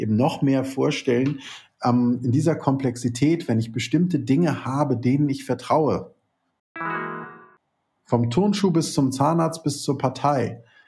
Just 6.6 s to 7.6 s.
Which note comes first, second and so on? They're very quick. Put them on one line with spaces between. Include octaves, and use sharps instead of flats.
E4 E3 G#3 F#4 A#3